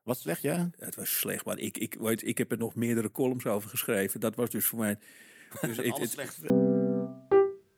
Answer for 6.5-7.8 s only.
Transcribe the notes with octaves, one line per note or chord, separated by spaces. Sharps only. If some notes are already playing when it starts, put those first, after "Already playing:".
Already playing: C3 G3 B3
G4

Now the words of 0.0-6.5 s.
was slecht, ja. Het was slecht, maar ik, ik, weet, ik heb er nog meerdere columns over geschreven. Dat was dus voor mij. Dus ik, het-.